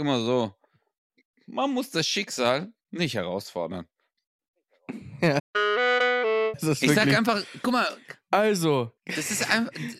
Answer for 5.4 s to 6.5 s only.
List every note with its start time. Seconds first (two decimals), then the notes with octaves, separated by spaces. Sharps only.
5.55 G#3
5.77 B3
6.00 B3
6.24 A3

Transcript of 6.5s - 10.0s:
das ist Ich sag wirklich- einfach, guck mal, Also, das ist einfach.